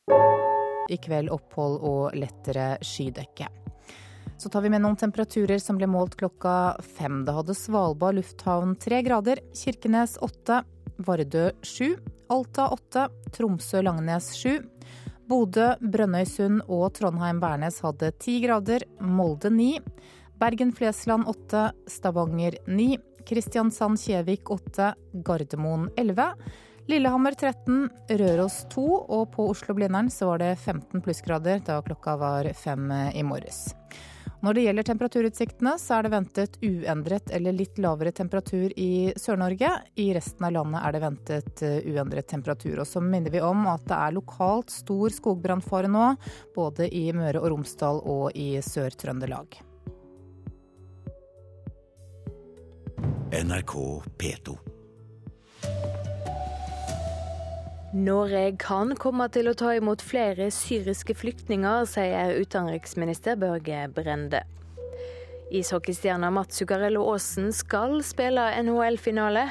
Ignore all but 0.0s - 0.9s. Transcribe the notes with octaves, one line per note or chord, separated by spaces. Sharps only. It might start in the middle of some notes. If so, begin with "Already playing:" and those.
G#4 C#5 A5